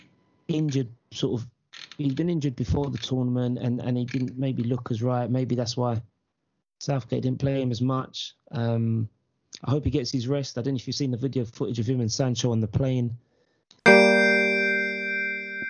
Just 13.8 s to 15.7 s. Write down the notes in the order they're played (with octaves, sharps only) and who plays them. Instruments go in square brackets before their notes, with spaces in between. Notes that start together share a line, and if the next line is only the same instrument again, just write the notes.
[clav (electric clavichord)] G3 A#3 [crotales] G6 C7 D7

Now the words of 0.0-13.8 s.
injured, sort of. He'd been injured before the tournament, and and he didn't maybe look as right. Maybe that's why Southgate didn't play him as much. Um, I hope he gets his rest. I don't know if you've seen the video footage of him and Sancho on the plane